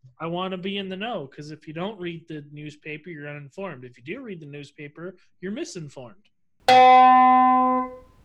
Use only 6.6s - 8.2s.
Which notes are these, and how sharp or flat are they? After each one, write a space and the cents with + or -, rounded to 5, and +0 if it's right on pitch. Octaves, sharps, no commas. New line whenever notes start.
C4 -45